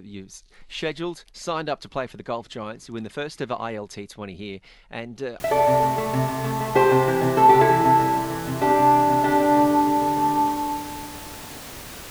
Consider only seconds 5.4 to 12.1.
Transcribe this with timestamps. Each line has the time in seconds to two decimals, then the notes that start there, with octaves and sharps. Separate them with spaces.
5.44 E5
5.51 C3 A4 D5
5.67 C3
5.82 A3
5.98 A3
6.13 C3
6.28 C3
6.44 A3
6.60 A3
6.75 A3 G4 C5
6.91 C3
7.07 E3
7.21 C3
7.37 A3 A4
7.49 C3 G4
7.61 E4 A4
7.69 E3
7.84 C3
8.00 G3
8.15 C3
8.30 E3
8.47 C3
8.62 G3 D4 G4
8.78 C3
8.93 E3
9.09 C3
9.24 D3 D4 G4
9.40 D3
9.55 A3
9.71 A3
9.87 D3
10.02 D3
10.17 A3
10.33 A3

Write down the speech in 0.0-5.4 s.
you scheduled, signed up to play for the Gulf Giants. You win the first ever ILT 20 here, and uh,